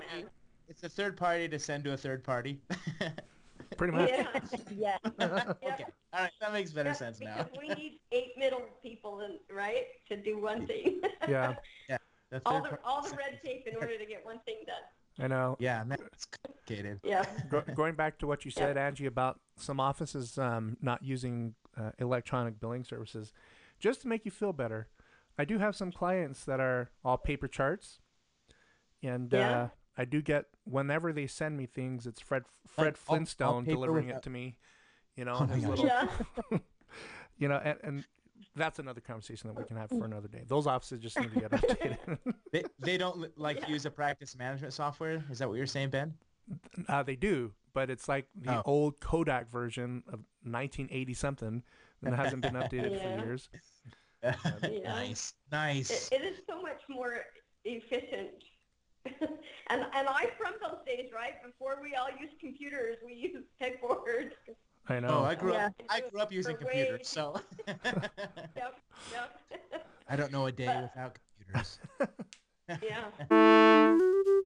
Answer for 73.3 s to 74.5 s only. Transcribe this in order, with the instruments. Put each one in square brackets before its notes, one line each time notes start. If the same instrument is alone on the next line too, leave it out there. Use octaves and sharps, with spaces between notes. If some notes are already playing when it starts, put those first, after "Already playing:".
Already playing: [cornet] A3 [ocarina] E4
[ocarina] D#4
E4
F#4
G4
G4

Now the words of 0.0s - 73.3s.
middleman. It's a third party to send to a third party. Pretty much. Yeah. Yeah. okay. All right, that makes better Yeah, sense now. because we need eight middle people, in, right, to do one thing. Yeah. The all the par- all the red tape in order to get one thing done. I know. Yeah, man, it's complicated. Yeah. Go, going back to what you said, Angie, about some offices um, not using uh, electronic billing services, just to make you feel better, I do have some clients that are all paper charts, and Yeah. uh, I do get whenever they send me things, it's Fred Fred Like, all- all Flintstone delivering it to me. You know, Oh his little, Yeah. you know, and, and that's another conversation that we can have for another day. Those offices just need to get updated. They, they don't like use a practice management software. Is that what you're saying, Ben? Uh, they do, but it's like the Oh. old Kodak version of 1980 something that hasn't been updated Yeah. for years. Nice, nice. It, it is so much more efficient. and and I'm from those days, right? Before we all used computers, we used pegboards. I know. Oh, I grew up. I grew up using For way- computers, so Yep, yep. I don't know a day But- without computers. yeah,